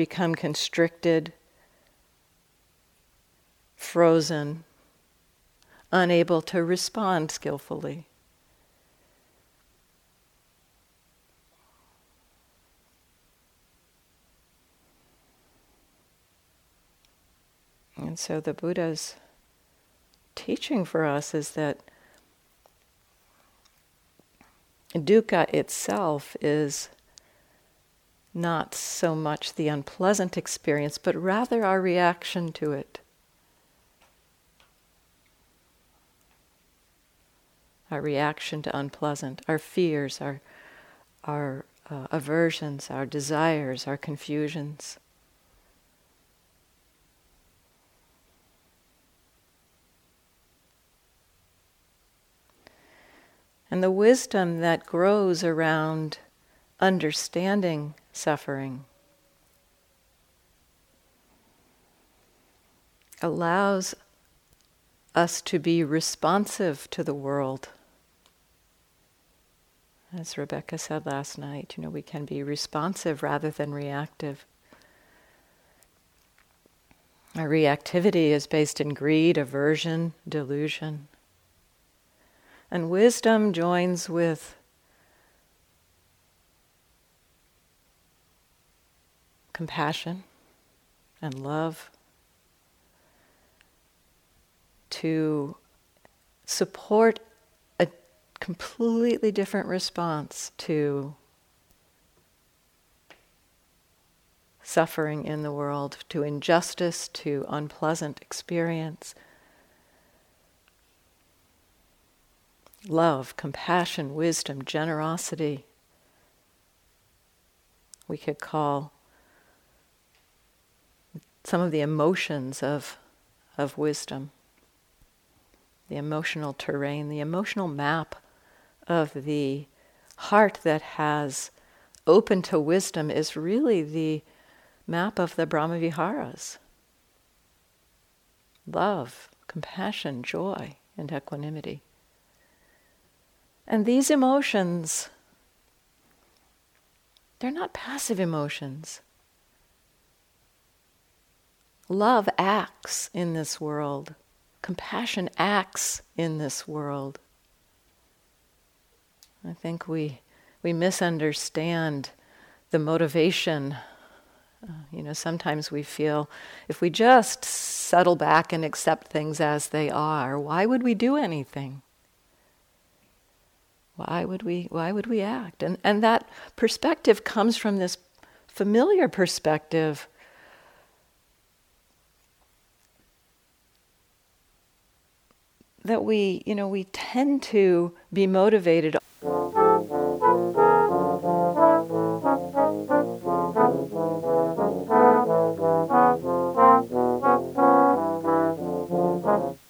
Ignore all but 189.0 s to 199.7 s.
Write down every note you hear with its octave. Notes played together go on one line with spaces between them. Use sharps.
F2 D3 F3
G#2 F3 G4 A4
F2 D3 F3
A#2 F3 A4 B4
E2 C#3 E3 G#4 A#4
F#2 D3 F3
G2 D3 F3
A2 E3 D4 E4
A2 E3
F2 D3 F3 C#4 D#4
G#2 D#3 C#4 D#4
A#2 F3 C4 D4
F2 C#3 F3
F2 C#3 E3 A3 B3
G#2 E3
E2 C#3 E3
F#2 D3 F3 G#3 A#3
G#2 E3 A3 B3
A2 E3
G2 E3
E2 C#3 E3 B3 C#4
F2 C3 F3
A#2 F3 A#3 C4
E2 B2
F2 C3 F3 B3 C#4
A#2 F3 B3 C#4
G2 E3
G2 E3
F2 D3 F3
F#2 D3 F3
E2 C#3 F3 G#3 A#3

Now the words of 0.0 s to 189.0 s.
become constricted, frozen, unable to respond skillfully. And so the Buddha's teaching for us is that dukkha itself is not so much the unpleasant experience, but rather our reaction to it. Our reaction to unpleasant, our fears, our, our uh, aversions, our desires, our confusions. and the wisdom that grows around understanding suffering allows us to be responsive to the world. As Rebecca said last night, you know, we can be responsive rather than reactive. Our reactivity is based in greed, aversion, delusion. And wisdom joins with compassion and love to support completely different response to suffering in the world, to injustice, to unpleasant experience. Love, compassion, wisdom, generosity. We could call some of the emotions of, of wisdom, the emotional terrain, the emotional map of the heart that has open to wisdom is really the map of the Brahmaviharas. Love, compassion, joy, and equanimity. And these emotions, they're not passive emotions. Love acts in this world. Compassion acts in this world. I think we, we misunderstand the motivation. Uh, you know, sometimes we feel if we just settle back and accept things as they are, why would we do anything? Why would we, why would we act? And, and that perspective comes from this familiar perspective that we, you know, we tend to be motivated